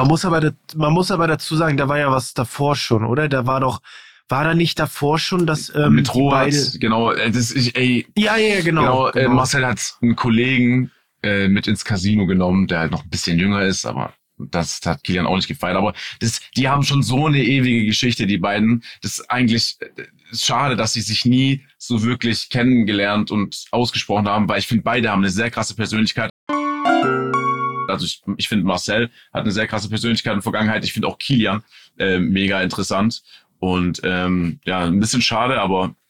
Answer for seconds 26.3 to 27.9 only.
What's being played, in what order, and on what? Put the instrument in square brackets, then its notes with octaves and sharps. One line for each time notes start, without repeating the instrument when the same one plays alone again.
[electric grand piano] D4 C#6 [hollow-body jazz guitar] C6
[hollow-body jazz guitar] C4 D4 E4 [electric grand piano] F5 F#5 F6
[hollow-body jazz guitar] C3 A#3 G4 [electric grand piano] E6
[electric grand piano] C#6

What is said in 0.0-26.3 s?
Man muss aber, man muss aber dazu sagen, da war ja was davor schon, oder? Da war doch, war da nicht davor schon, dass ähm, Mit die Rohat, beide, genau, äh, das ich, ey, ja, ja, ja, genau. Genau, Äh, Marcel hat einen Kollegen äh, mit ins Casino genommen, der halt noch ein bisschen jünger ist, aber das hat Kilian auch nicht gefeiert. Aber das, die haben schon so eine ewige Geschichte, die beiden. Das ist eigentlich äh, ist schade, dass sie sich nie so wirklich kennengelernt und ausgesprochen haben, weil ich finde, beide haben eine sehr krasse Persönlichkeit.